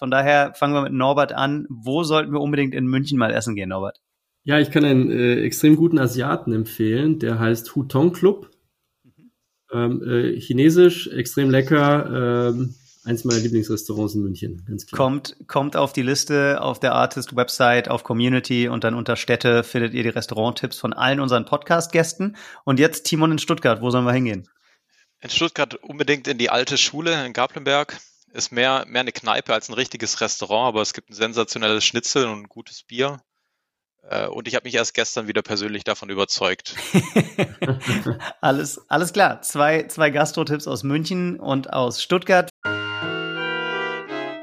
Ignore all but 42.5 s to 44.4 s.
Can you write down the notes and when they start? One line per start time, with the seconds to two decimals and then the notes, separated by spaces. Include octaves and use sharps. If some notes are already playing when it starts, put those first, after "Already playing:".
42.65 G#2 G#3 F6
43.02 E3 F#4 A4
43.37 A#3 F#4 B4 G5
43.71 G4
44.08 C#3 D#4 F4 G#4 E5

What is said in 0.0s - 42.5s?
Von daher fangen wir mit Norbert an. Wo sollten wir unbedingt in München mal essen gehen, Norbert? Ja, ich kann einen äh, extrem guten Asiaten empfehlen, der heißt Hutong Club. Mhm. Ähm, äh, chinesisch, extrem lecker. Ähm, eins meiner Lieblingsrestaurants in München, ganz klar. Kommt, kommt auf die Liste auf der Artist-Website, auf Community und dann unter Städte findet ihr die Restauranttipps von allen unseren Podcast-Gästen. Und jetzt Timon in Stuttgart, wo sollen wir hingehen? In Stuttgart unbedingt in die alte Schule in Gablenberg. Ist mehr, mehr eine Kneipe als ein richtiges Restaurant, aber es gibt ein sensationelles Schnitzel und ein gutes Bier. Äh, und ich habe mich erst gestern wieder persönlich davon überzeugt. alles, alles klar. Zwei, zwei Gastro-Tipps aus München und aus Stuttgart.